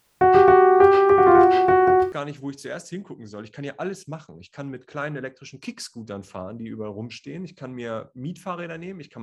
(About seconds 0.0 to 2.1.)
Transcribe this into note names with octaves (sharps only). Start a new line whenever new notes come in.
F#4
G4
F#4
G4
G4
F#4
F4
F#4
F#4
F#4